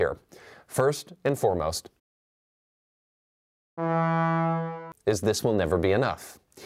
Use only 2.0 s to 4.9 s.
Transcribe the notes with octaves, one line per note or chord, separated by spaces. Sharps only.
E3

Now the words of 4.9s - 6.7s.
is this will never be enough.